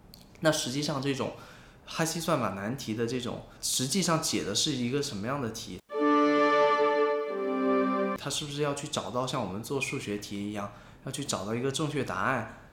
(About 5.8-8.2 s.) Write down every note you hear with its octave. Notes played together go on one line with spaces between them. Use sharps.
D4 A4 D5
G3 C4 G4 D5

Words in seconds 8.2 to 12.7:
它是不是要去找到像我们做数学题一样，要去找到一个正确答案？